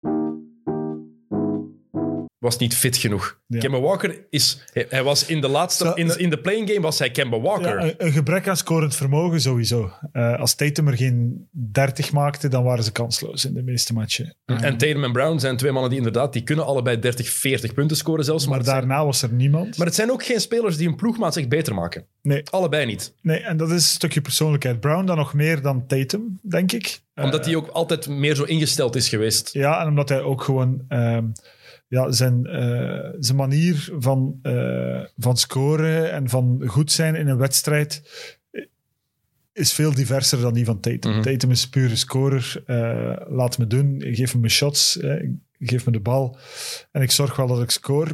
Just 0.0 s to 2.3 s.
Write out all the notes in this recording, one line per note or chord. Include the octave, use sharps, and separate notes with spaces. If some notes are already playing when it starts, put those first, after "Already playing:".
D#3 A#3 D#4 G4
D#3 A#3 D#4 G4
G#2 D#3 G#3 B3 E4
G#2 D#3 G#3 B3 E4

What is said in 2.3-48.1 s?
Was niet fit genoeg. Ja. Kemba Walker is... Hij, was in de laatste... Zo- In, de- in de playing game was hij Kemba Walker. Ja, een, gebrek aan scorend vermogen sowieso. Eh, als Tatum er geen 30 maakte, dan waren ze kansloos in de meeste matchen. en Tatum en Brown zijn twee mannen die inderdaad... Die kunnen allebei 30, 40 punten scoren zelfs. Maar, maar het zijn, daarna was er niemand. maar het zijn ook geen spelers die een ploegmaat echt beter maken. nee, Allebei niet. nee, en dat is een stukje persoonlijkheid. Brown dan nog meer dan Tatum, denk ik. Omdat Eh, hij ook altijd meer zo ingesteld is geweest. Ja, en omdat hij ook gewoon ehm, ja, zijn, eh, zijn manier van, eh, van scoren en van goed zijn in een wedstrijd. is veel diverser dan die van Tatum. Mhm. Tatum is pure scorer. Eh, laat me doen, geef me mijn shots, eh, geef me de bal en ik zorg wel dat ik score.